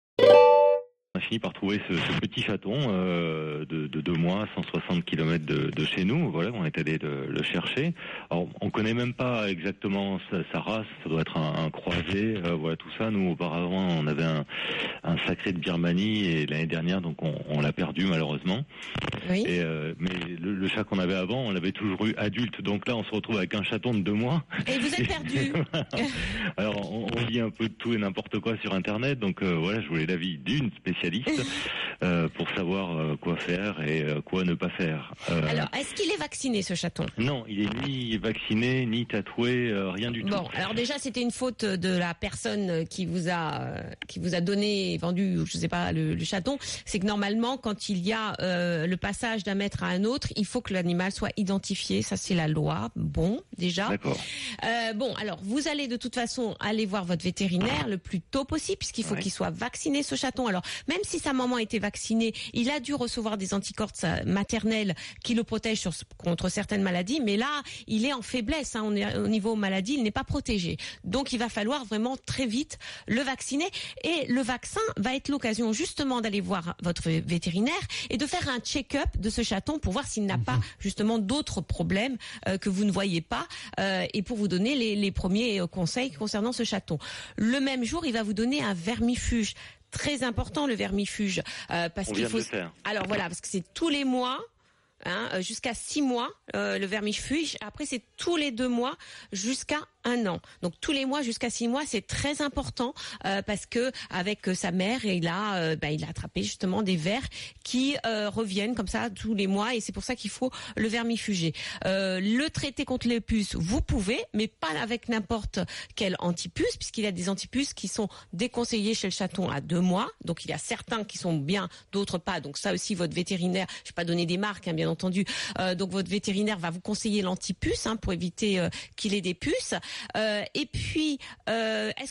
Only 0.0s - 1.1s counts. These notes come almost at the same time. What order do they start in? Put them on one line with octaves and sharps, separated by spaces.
B4 C5 D5 G5 A5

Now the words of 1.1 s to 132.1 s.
a fini par trouver ce, ce petit chaton de, de deux mois, 160 km de, de chez nous. Voilà, on est allé le, le chercher. Alors on connaît même pas exactement sa, sa race. Ça doit être un, un croisé. Euh, voilà tout ça. Nous auparavant on avait un, un sacré de Birmanie et l'année dernière donc on, on l'a perdu malheureusement. Oui. Et euh, mais le, le chat qu'on avait avant on l'avait toujours eu adulte. Donc là on se retrouve avec un chaton de deux mois. Et vous êtes perdu. Alors, on, on lit un peu de tout et n'importe quoi sur Internet, donc euh, voilà, je voulais l'avis d'une spécialiste euh, pour savoir euh, quoi faire et euh, quoi ne pas faire. Euh, Alors, est-ce qu'il est vacciné ce chaton? Non, il est ni vacciné, ni tatoué, euh, rien du Bon, tout. alors déjà c'était une faute de la personne qui vous a qui vous a donné vendu, je sais pas, le, le chaton. C'est que normalement, quand il y a le passage d'un maître à un autre, il faut que l'animal soit identifié. Ça c'est la loi. Bon, déjà. D'accord. Bon, alors vous allez de toute façon aller voir votre vétérinaire le plus tôt possible puisqu'il faut Ouais. qu'il soit vacciné ce chaton. Alors même si sa maman était vaccinée, il a dû recevoir des anticorps de sa maternelle qui le protègent sur- contre certaines maladies, mais là il est en faiblesse. Hein, on est au niveau maladie, il n'est pas protégé. Donc il va falloir vraiment très vite le vacciner et le vaccin va être l'occasion justement d'aller voir votre vétérinaire et de faire un check-up de ce chaton pour voir s'il n'a pas justement d'autres problèmes euh, que vous ne voyez pas euh, et pour vous donner les, les premiers euh, conseils concernant ce chaton. Le même jour, il va vous donner un vermifuge. Très important le vermifuge euh, parce qu'il faut. le faire. Alors voilà parce que c'est tous les mois. Hein, euh, jusqu'à six mois euh, le vermifuge. Après c'est tous les deux mois jusqu'à un an. Donc tous les mois jusqu'à six mois, c'est très important euh, parce que avec sa mère, il a, euh, bah, il a attrapé justement des vers qui reviennent comme ça tous les mois et c'est pour ça qu'il faut le vermifuger. Le traiter contre les puces, vous pouvez, mais pas avec n'importe quel antipuce puisqu'il y a des antipuces qui sont déconseillés chez le chaton à deux mois. Donc il y a certains qui sont bien, d'autres pas. Donc ça aussi, votre vétérinaire, je vais pas donner des marques, hein, bien entendu. Euh, donc votre vétérinaire va vous conseiller l'antipuce hein, pour éviter euh, qu'il ait des puces. Euh, et puis, euh, est-ce